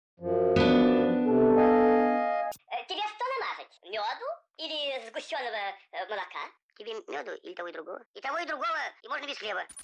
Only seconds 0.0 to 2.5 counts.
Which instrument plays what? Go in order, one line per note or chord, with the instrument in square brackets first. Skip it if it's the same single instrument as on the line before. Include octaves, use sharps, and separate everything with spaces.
[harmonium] F#2 F3
[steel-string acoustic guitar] B3 D4
[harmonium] C3 [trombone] A4
[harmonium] D#5 F5 G#5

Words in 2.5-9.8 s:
Э, тебе что намазать? Меду или сгущенного э, молока? Тебе меду или того и другого? И того, и другого, и можно без хлеба.